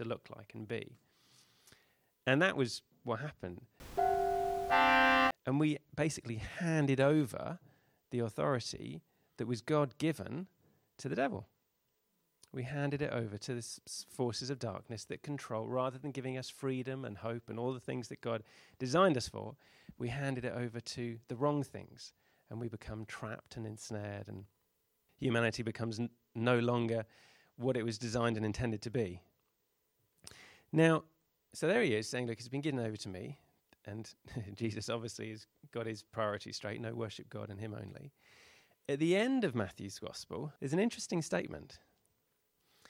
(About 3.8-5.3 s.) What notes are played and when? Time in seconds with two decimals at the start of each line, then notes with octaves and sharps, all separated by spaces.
3.97 G4 F5 F#5
4.70 C4 D4 G4 F5 A5